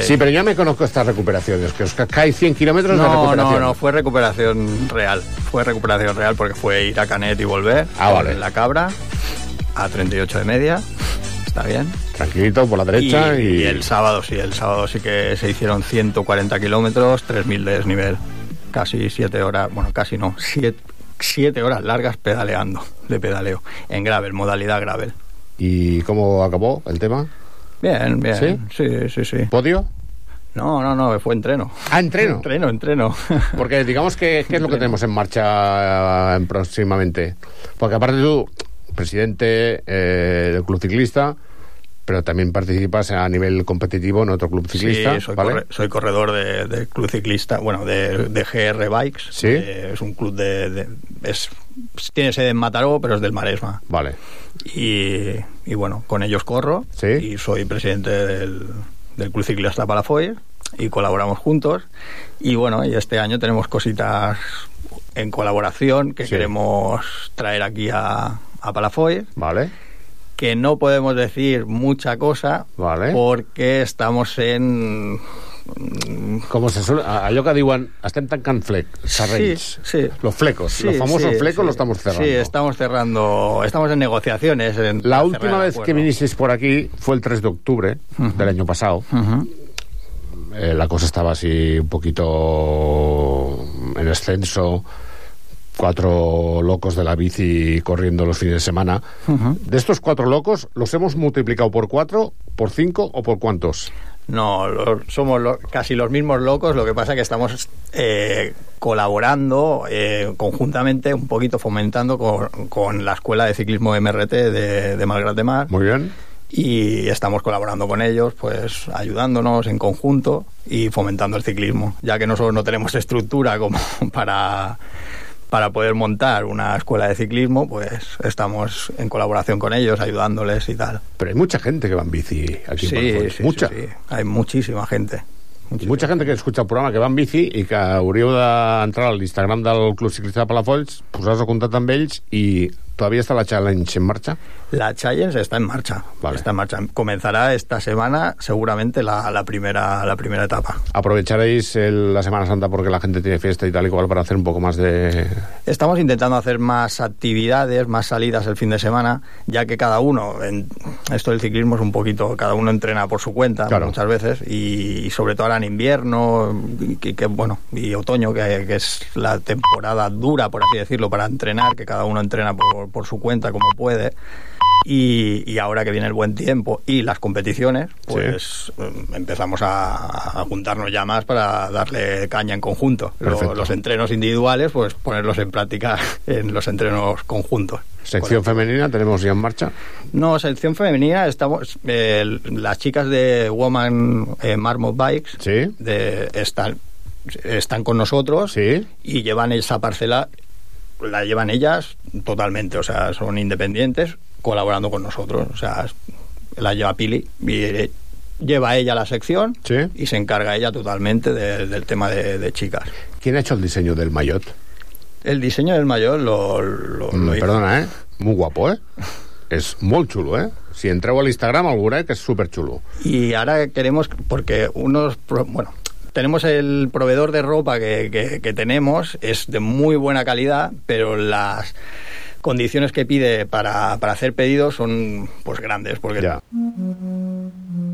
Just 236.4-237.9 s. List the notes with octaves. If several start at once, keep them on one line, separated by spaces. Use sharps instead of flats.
A#3
F#3
F#3
F3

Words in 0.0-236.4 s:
Sí, pero yo me conozco estas recuperaciones, que os ca- cae 100 kilómetros de No, recuperación. no, no, fue recuperación real. Fue recuperación real porque fue ir a Canet y volver. Ah, vale. La cabra a 38 de media. Está bien. Tranquilito por la derecha y... y el sábado sí, el sábado sí que se hicieron 140 kilómetros, 3.000 de desnivel. Casi 7 horas, bueno, casi no, 7 horas largas pedaleando, de pedaleo, en gravel, modalidad gravel. ¿Y cómo acabó el tema? Bien, bien. ¿Sí? Sí, sí, sí. ¿Podio? No, no, no, fue entreno. Ah, entreno. Entreno, entreno. Porque digamos que qué es lo que tenemos en marcha eh, próximamente. Porque aparte tú, presidente eh, del club ciclista, pero también participas a nivel competitivo en otro club ciclista, Sí, soy, ¿vale? corre- soy corredor de, de club ciclista, bueno, de, de GR Bikes. Sí. Eh, es un club de, de- es tiene sede en Mataró, pero es del Maresma. Vale. Y, y bueno, con ellos corro Sí. y soy presidente del, del club ciclista Palafoy y colaboramos juntos. Y bueno, y este año tenemos cositas en colaboración que Sí. queremos traer aquí a, a Palafoy. Vale. Que no podemos decir mucha cosa Vale. porque estamos en Com se suele, a- allò que diuen estem tancant flec, serrells. Sí, sí. Los flecos, Sí, los famosos sí, flecos sí. los estamos cerrando. Sí, estamos cerrando, estamos en negociaciones. en- La última vez que vinisteis por aquí fue el 3 de octubre del año pasado. Ujú. Eh, la cosa estaba así un poquito en ascenso. Cuatro locos de la bici corriendo los fines de semana. De estos cuatro locos, ¿los hemos multiplicado por cuatro, por cinco o por cuántos? No, lo- somos lo- casi los mismos locos, lo que pasa que estamos eh, colaborando eh, conjuntamente, un poquito fomentando con, con la Escuela de Ciclismo MRT de, de Malgrat de Mar. Muy bien. Y estamos colaborando con ellos, pues ayudándonos en conjunto y fomentando el ciclismo, ya que nosotros no tenemos estructura como para, para poder montar una escuela de ciclismo, pues estamos en colaboración con ellos, ayudándoles y tal. Pero hay mucha gente que va en bici aquí en Sí, Palafolls. sí, mucha. sí, sí. Hay muchísima gente. I mucha gent que escucha el programa que va en bici i que hauríeu d'entrar a l'Instagram del Club Ciclista de Palafolls, posar-vos a contacte amb ells i todavía està la challenge en marcha? La Challenge está en marcha. Está en marcha. Comenzará esta semana seguramente la, la primera, la primera etapa. ¿Aprovecharéis el- la Semana Santa porque la gente tiene fiesta y tal y cual para hacer un poco más de... Estamos intentando hacer más actividades, más salidas el fin de semana, ya que cada uno, en esto del ciclismo es un poquito, cada uno entrena por su cuenta Claro. muchas veces y, y sobre todo ahora en invierno y que, que, bueno y otoño que, que es la temporada dura por así decirlo para entrenar, que cada uno entrena por, por su cuenta como puede Y, y ahora que viene el buen tiempo y las competiciones, pues em, empezamos a, a juntarnos ya más para darle caña en conjunto. Los entrenos individuales, pues ponerlos en práctica en los entrenos conjuntos. Sección femenina tenemos ya en marcha. No, selección femenina, estamos eh, las chicas de Woman eh, Marmot Bikes de, están, están con nosotros y llevan esa parcela, la llevan ellas totalmente, o sea, son independientes colaborando con nosotros, o sea, la lleva Pili y eh, lleva ella la sección y se encarga ella totalmente de- del tema de, de chicas. ¿Quién ha hecho el diseño del maillot? El diseño del mayor lo, lo- Mm, lo hizo- perdona, eh? Muy guapo, eh? És molt xulo, eh? Si entreu a l'Instagram el veureu que és superxulo. Y ahora queremos, porque unos, pro- bueno, tenemos el proveedor de ropa que, que- que tenemos, es de muy buena calidad, pero las condiciones que pide para, para hacer pedidos son pues grandes, porque